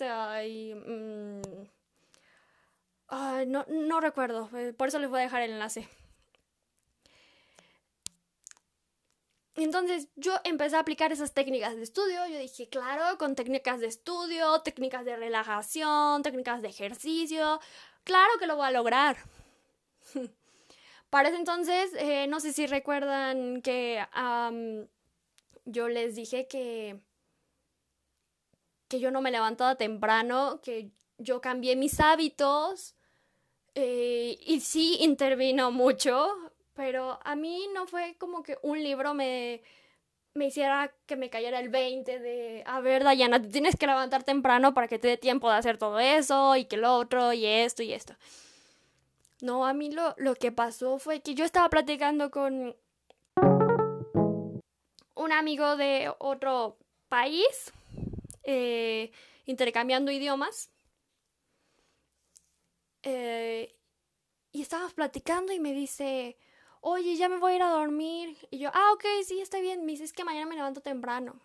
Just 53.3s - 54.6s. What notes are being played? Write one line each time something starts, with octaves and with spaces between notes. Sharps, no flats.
F#4
C#3 F#3 G4
G#4
A4
A#4
A4
A2 E3 G#3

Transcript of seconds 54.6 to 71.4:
un amigo de otro país, eh, intercambiando idiomas. Eh, y estábamos platicando y me dice, oye, ya me voy a ir a dormir. Y yo, ah, ok, sí, está bien. Me dice, es que mañana me levanto temprano.